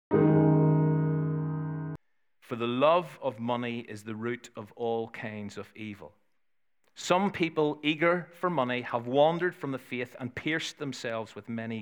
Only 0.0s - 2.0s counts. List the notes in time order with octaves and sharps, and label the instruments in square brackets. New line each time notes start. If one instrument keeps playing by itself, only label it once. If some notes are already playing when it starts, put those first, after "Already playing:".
[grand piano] F#2 D#3 G#3 D#4